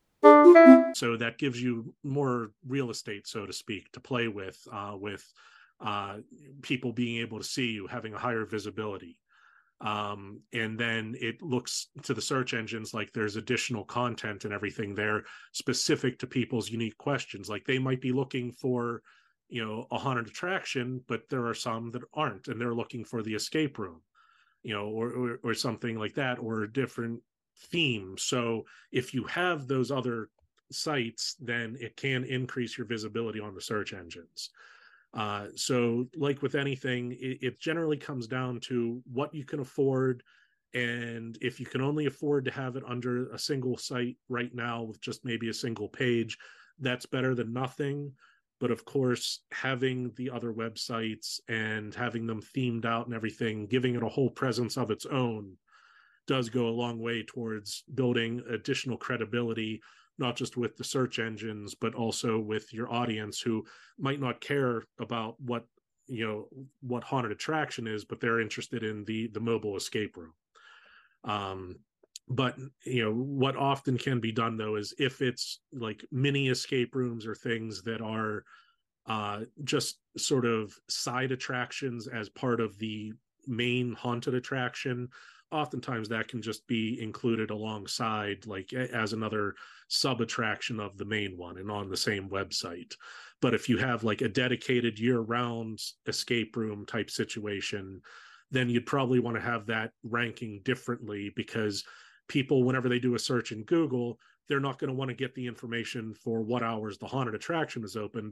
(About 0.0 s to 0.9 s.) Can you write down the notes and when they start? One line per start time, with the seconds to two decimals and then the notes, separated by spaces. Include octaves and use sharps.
0.23 D4 G#4
0.44 F4
0.55 E4
0.65 C4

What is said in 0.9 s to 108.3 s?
so that gives you more real estate, so to speak, to play with, uh, with uh, people being able to see you, having a higher visibility. Um, and then it looks to the search engines like there's additional content and everything there specific to people's unique questions. Like they might be looking for, you know, a haunted attraction, but there are some that aren't, and they're looking for the escape room, you know, or or, or something like that, or a different theme. So if you have those other sites, then it can increase your visibility on the search engines. Uh, so, like with anything, it, it, generally comes down to what you can afford. And if you can only afford to have it under a single site right now with just maybe a single page, that's better than nothing. But of course, having the other websites and having them themed out and everything, giving it a whole presence of its own, does go a long way towards building additional credibility not just with the search engines but also with your audience who might not care about what you know what haunted attraction is but they're interested in the the mobile escape room. Um but you know what often can be done though is if it's like mini escape rooms or things that are uh just sort of side attractions as part of the main haunted attraction oftentimes that can just be included alongside like as another sub attraction of the main one and on the same website. But if you have like a dedicated year round escape room type situation then you'd probably want to have that ranking differently because people whenever they do a search in google they're not going to want to get the information for what hours the haunted attraction is open.